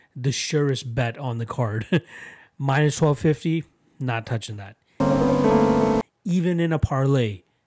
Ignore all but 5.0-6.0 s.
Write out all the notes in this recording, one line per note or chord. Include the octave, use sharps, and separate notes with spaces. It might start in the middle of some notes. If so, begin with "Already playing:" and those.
Already playing: G1 G2 D3 A#3 C4 C#4
C4
B3
C4
A3
A#3
A3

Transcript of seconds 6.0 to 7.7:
Even in a parlay,